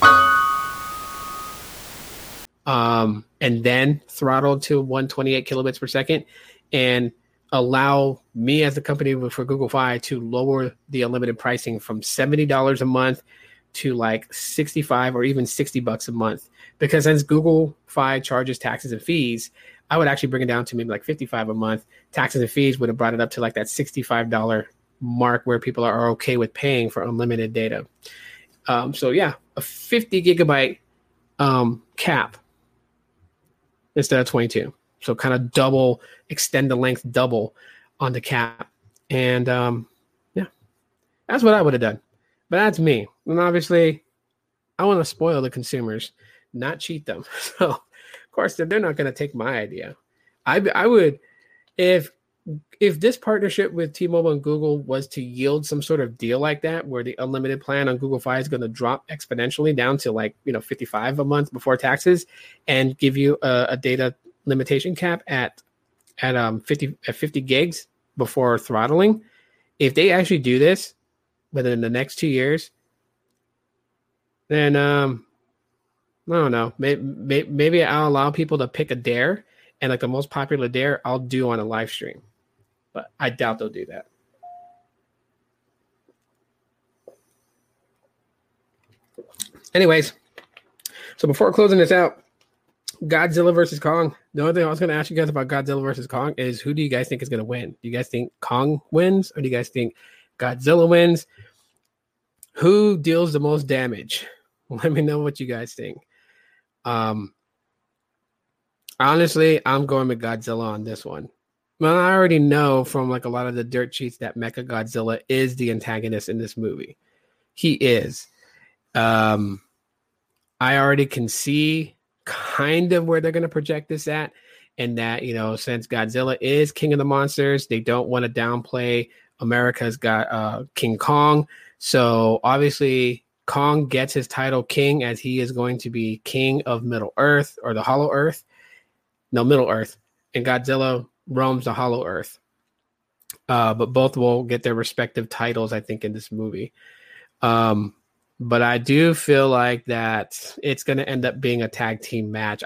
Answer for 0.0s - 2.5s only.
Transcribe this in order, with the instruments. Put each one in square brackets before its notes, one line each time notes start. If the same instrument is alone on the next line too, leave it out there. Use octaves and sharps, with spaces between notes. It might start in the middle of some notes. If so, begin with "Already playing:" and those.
[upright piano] C#6 D#6 F#6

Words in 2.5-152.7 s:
um, and then throttle to 128 kilobits per second and allow me as a company for Google Fi to lower the unlimited pricing from $70 a month to like 65 or even 60 bucks a month. Because since Google Fi charges taxes and fees, I would actually bring it down to maybe like 55 a month. Taxes and fees would have brought it up to like that $65 mark where people are okay with paying for unlimited data. Um, so yeah, a 50 gigabyte um, cap instead of 22. So kind of double, extend the length double on the cap. And um, yeah, that's what I would have done. But that's me. And obviously, I want to spoil the consumers, not cheat them. So, of course, they're not going to take my idea. I, I would, if if this partnership with T-Mobile and Google was to yield some sort of deal like that, where the unlimited plan on Google Fi is going to drop exponentially down to like you know 55 a month before taxes, and give you a, a data limitation cap at at um 50 at 50 gigs before throttling, if they actually do this within the next two years, then um I don't know. Maybe, maybe I'll allow people to pick a dare, and like the most popular dare, I'll do on a live stream but I doubt they'll do that. Anyways, so before closing this out, Godzilla versus Kong. The only thing I was going to ask you guys about Godzilla versus Kong is who do you guys think is going to win? Do you guys think Kong wins or do you guys think Godzilla wins? Who deals the most damage? Let me know what you guys think. Um, honestly, I'm going with Godzilla on this one. Well, I already know from like a lot of the dirt sheets that Mecha Godzilla is the antagonist in this movie. He is. Um, I already can see kind of where they're going to project this at, and that you know, since Godzilla is king of the monsters, they don't want to downplay America's got uh, King Kong. So obviously, Kong gets his title king as he is going to be king of Middle Earth or the Hollow Earth. No, Middle Earth, and Godzilla roams the Hollow Earth. Uh, but both will get their respective titles, I think, in this movie. Um, but I do feel like that it's going to end up being a tag team match.